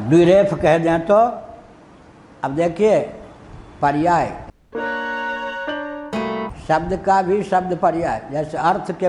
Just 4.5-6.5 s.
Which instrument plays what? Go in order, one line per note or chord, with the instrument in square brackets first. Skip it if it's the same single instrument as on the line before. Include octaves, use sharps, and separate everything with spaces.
[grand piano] A#3 D4 [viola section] C#5 A#5 [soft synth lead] F#6
[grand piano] D4 G6 F#7
[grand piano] C2 D#7 [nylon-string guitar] A3 A#3 F#4 [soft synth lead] B5